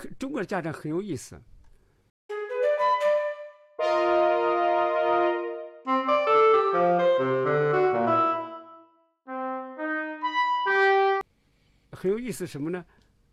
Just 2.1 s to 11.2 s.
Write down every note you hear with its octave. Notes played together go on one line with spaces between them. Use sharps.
G#4
B4
D5
B5
D5
F4 A#4 D#5
C4
D5
A4
G4
F3
C5
C3
D3
F#4
A#2
E4
C4
D#4
B5
G4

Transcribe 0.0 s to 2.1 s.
中国的家长很有意思，